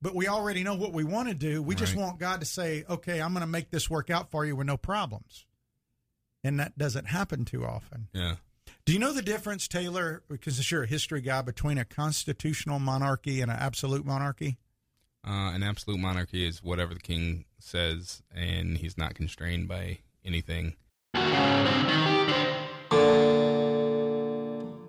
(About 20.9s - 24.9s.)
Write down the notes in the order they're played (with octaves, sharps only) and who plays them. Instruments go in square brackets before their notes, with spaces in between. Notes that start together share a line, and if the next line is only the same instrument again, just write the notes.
[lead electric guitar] D#2 F#4
G#2 C#3
D3 C4
D#3
G4
D3 C5
[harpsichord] A#2 D3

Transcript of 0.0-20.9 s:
But we already know what we want to do. We just want God to say, "Okay, I'm going to make this work out for you with no problems." And that doesn't happen too often. Yeah. Do you know the difference, Taylor? Because you're a history guy between a constitutional monarchy and an absolute monarchy. Uh, an absolute monarchy is whatever the king says, and he's not constrained by anything.